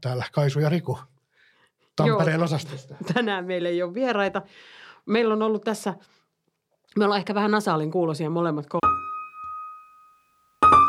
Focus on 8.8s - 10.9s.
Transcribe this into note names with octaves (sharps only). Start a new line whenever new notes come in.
D#6
D#6
D6